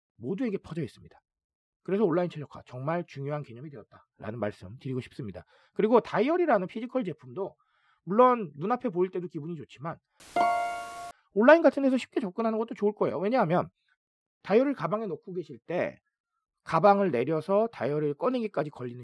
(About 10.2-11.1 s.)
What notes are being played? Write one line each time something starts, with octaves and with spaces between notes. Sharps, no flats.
F5 C#6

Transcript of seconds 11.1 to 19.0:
온라인 같은 데서 쉽게 접근하는 것도 좋을 거예요. 왜냐하면 다이어리를 가방에 놓고 계실 때 가방을 내려서 다이어리를 꺼내기까지 걸리는